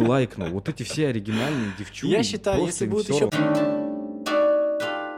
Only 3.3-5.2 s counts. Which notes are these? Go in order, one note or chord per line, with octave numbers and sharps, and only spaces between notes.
G2 D3 D#3 A3 C4 C#4
E4 A5
D#4 F#4 G#4 D5 E5 F#5
F4 G4 A4 B4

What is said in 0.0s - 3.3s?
лайкнул. Вот эти все оригинальные девчули. Я считаю, если будут еще